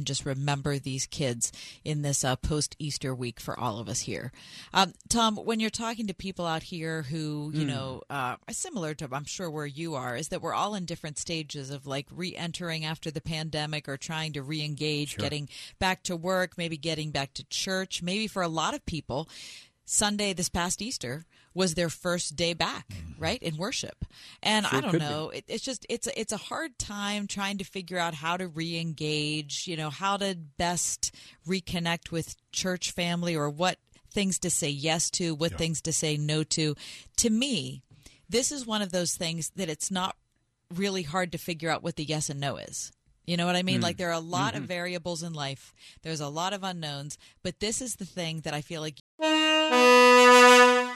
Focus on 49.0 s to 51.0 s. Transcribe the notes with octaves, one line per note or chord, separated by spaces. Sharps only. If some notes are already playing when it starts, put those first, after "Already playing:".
D#4
B3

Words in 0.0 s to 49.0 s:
just remember these kids in this uh, post Easter week for all of us here. Um, Tom, when you're talking to people out here who, you Mm. know, uh, are similar to, I'm sure, where you are, is that we're all in different stages of like re entering after the pandemic or trying to re engage, Sure. getting back to work, maybe getting back to church. Maybe for a lot of people, Sunday this past Easter was their first day back, mm-hmm. right, in worship. And Sure I don't know, it, it's just it's a, it's a hard time trying to figure out how to re-engage, you know, how to best reconnect with church family or what things to say yes to, what things to say no to. To me, this is one of those things that it's not really hard to figure out what the yes and no is. You know what I mean? Mm. Like there are a lot of Mhm. variables in life. There's a lot of unknowns, but this is the thing that I feel like